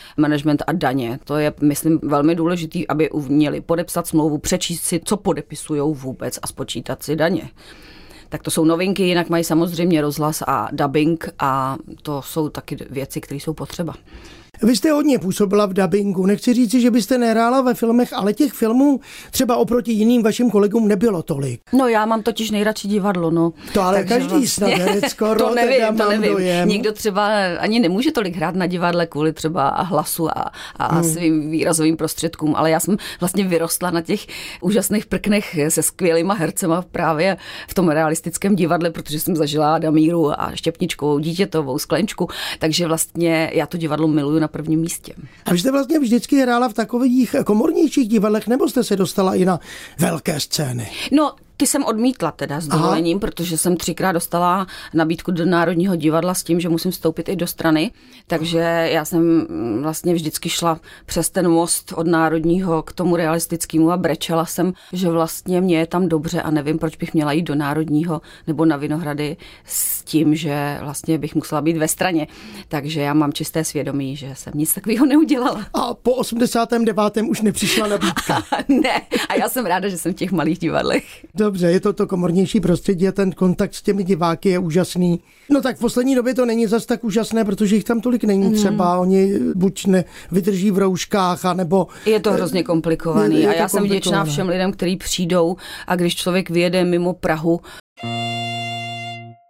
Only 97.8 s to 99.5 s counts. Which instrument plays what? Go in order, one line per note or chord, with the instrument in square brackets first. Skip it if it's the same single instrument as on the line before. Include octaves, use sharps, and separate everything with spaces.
[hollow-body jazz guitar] A#2 [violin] F5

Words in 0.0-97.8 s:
management a daně. To je, myslím, velmi důležitý důležité, aby uměli podepsat smlouvu, přečíst si, co podepisují vůbec a spočítat si daně. Tak to jsou novinky, jinak mají samozřejmě rozhlas a dubbing a to jsou taky věci, které jsou potřeba. Vy jste hodně působila v dabingu. Nechci říci, že byste nehrála ve filmech, ale těch filmů třeba oproti jiným vašim kolegům nebylo tolik. No já mám totiž nejradši divadlo, no. To ale Takže každý vlastně, snad, skoro, to nevím, to nevím. Dojem. Někdo třeba ani nemůže tolik hrát na divadle kvůli třeba hlasu a, a hmm. svým výrazovým prostředkům, ale já jsem vlastně vyrostla na těch úžasných prknech se skvělýma hercema právě v tom realistickém divadle, protože jsem zažila Damíru a Štěpničkovou dítětovou sklenčku, takže vlastně já to divadlo miluju na prvním místě. A vy jste vlastně vždycky hrála v takových komornějších divadlech, nebo jste se dostala i na velké scény? No, ty jsem odmítla teda s dovolením, Aha. protože jsem třikrát dostala nabídku do Národního divadla s tím, že musím vstoupit i do strany. Takže já jsem vlastně vždycky šla přes ten most od Národního k tomu realistickému a brečela jsem, že vlastně mě je tam dobře a nevím, proč bych měla jít do Národního nebo na Vinohrady s tím, že vlastně bych musela být ve straně. Takže já mám čisté svědomí, že jsem nic takového neudělala. A po 89. už nepřišla nabídka? ne, a já jsem ráda, že jsem v těch malých divadlech. Dobře, je to to komornější prostředí a ten kontakt s těmi diváky je úžasný. No tak v poslední době to není zas tak úžasné, protože jich tam tolik není mm. třeba. Oni buď ne vydrží v rouškách, anebo... Je to hrozně komplikovaný je, je a já jsem vděčná všem lidem, kteří přijdou a když člověk vyjede mimo Prahu